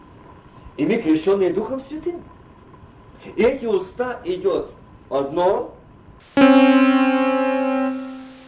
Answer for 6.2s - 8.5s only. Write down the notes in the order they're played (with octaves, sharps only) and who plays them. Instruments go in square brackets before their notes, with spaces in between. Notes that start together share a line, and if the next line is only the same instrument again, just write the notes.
[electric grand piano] C4 C#4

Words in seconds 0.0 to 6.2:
И мы крещенные Духом Святым. И эти уста идет одно,